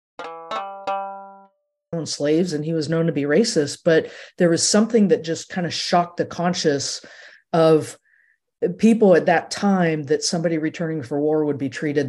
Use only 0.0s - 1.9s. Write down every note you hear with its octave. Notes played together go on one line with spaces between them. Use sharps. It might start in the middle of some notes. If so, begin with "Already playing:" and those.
F3
E3
A3
G3
G3